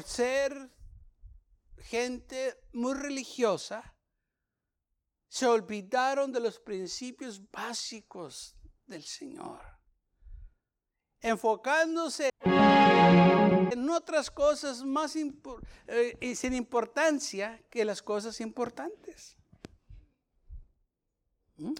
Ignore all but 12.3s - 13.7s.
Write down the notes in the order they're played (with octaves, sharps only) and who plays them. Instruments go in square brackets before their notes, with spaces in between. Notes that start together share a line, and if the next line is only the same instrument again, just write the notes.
[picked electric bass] F#3 [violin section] A#3 C#4 G#4 C#5
[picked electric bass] G#3
G#3
F#3
F3
F3
F#3
G#3
F#3